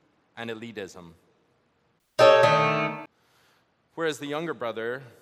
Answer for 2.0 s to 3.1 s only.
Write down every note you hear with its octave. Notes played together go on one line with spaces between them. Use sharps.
D#4 G4 A4 C#5
D3 D#3 A3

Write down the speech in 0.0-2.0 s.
and elitism.